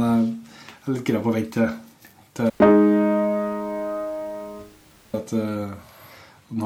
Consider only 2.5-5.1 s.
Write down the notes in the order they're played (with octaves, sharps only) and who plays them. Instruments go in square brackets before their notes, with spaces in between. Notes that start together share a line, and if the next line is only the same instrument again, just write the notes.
[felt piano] G#3 D#4